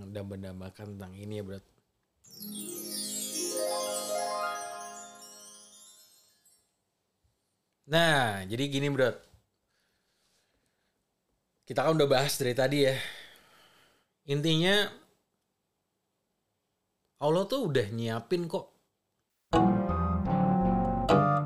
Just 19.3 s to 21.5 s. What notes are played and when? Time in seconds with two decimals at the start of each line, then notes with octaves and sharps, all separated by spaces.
19.53 A1 A#2 E3 F3 G3 F#4
19.89 E2 D#6
20.25 A1 D3 F3 F#3 C4
20.61 F#1 A#2
21.09 C#2 G2 D3 D5 E5 F5 D#6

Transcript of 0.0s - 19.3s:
mendambakan tentang ini ya bro Nah, jadi gini bro. Kita kan udah bahas dari tadi ya. Intinya Allah tuh udah nyiapin kok